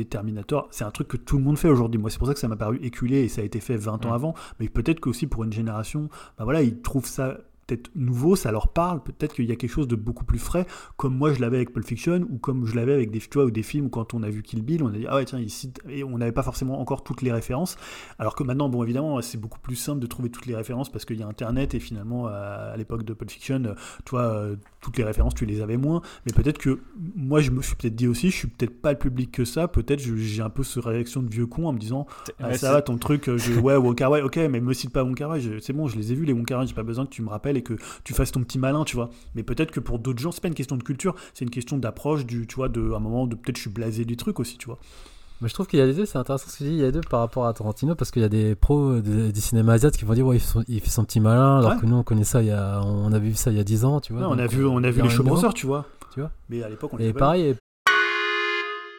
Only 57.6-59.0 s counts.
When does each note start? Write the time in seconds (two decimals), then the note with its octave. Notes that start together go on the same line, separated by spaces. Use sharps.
57.87 F4 G#4 C#6 F#6 A#6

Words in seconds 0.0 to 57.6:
Terminator, c'est un truc que tout le monde fait aujourd'hui. Moi, c'est pour ça que ça m'a paru éculé et ça a été fait 20 ans Mhm. avant. Mais peut-être qu'aussi pour une génération, bah voilà, ils trouvent ça peut-être nouveau, ça leur parle, peut-être qu'il y a quelque chose de beaucoup plus frais, comme moi je l'avais avec Pulp Fiction, ou comme je l'avais avec des, tu vois, ou des films où quand on a vu Kill Bill, on a dit, ah ouais, tiens, ici, et on n'avait pas forcément encore toutes les références, alors que maintenant, bon, évidemment, c'est beaucoup plus simple de trouver toutes les références parce qu'il y a Internet, et finalement, à, l'époque de Pulp Fiction, tu vois, euh, toutes les références, tu les avais moins, mais peut-être que moi, je me suis peut-être dit aussi, je suis peut-être pas le public que ça, peut-être j'ai un peu ce réaction de vieux con en me disant, ah, Ouais, ça va ton truc, euh, je, ouais, Wong Kar Wai, ok, mais me cite pas Wai, je- c'est bon, je les ai vus les Wai, j'ai pas besoin que tu me rappelles que tu fasses ton petit malin, tu vois. Mais peut-être que pour d'autres gens, c'est pas une question de culture, c'est une question d'approche, du, tu vois, de, à un moment, de peut-être je suis blasé du truc aussi, tu vois. Mais je trouve qu'il y a les deux, c'est intéressant ce que tu dis, il y a les deux par rapport à Tarantino, parce qu'il y a des pros de- du cinéma asiatique qui vont dire, ouais, il fait son, il fait son petit malin, alors Ouais. que nous, on connaît ça, il y a, on a vu ça il y a 10 ans, tu vois. Ouais, on a vu, euh, on a vu les brothers, tu vois. Tu vois. Mais à l'époque, on les Et pareil,